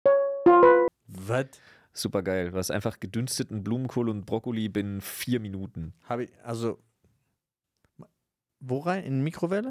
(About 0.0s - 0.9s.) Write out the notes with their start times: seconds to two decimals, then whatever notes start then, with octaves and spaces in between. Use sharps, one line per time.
0.06 C#5
0.46 F4
0.63 B4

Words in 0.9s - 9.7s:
Was? Super geil. Du hast einfach gedünsteten Blumenkohl und Brokkoli binnen vier Minuten. Habe ich, also. Wo rein? In Mikrowelle?